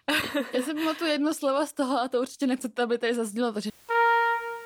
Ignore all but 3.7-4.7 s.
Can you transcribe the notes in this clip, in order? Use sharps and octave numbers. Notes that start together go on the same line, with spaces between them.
A#4